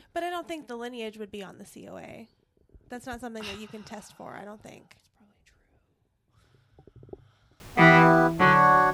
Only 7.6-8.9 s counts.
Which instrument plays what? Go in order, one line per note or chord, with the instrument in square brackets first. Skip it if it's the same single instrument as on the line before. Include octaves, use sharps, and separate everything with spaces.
[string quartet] E3 [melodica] B3 E4 G4 B4
[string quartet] D3 F#3 [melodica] D4 F#4 C#5 F#5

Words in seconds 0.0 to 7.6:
But I don't think the lineage would be on the COA. That's not something that you can test for. I don't think. It's probably true.